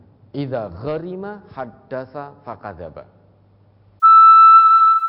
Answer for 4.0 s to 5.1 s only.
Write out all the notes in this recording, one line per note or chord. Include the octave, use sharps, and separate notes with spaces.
E6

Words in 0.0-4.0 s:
idza gharima haddasa fakadzaba.